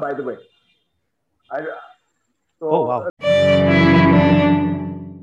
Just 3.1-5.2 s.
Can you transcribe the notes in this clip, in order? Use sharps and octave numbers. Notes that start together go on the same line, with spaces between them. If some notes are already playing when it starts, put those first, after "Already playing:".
F#2 C#3 E3 D5
E4
D4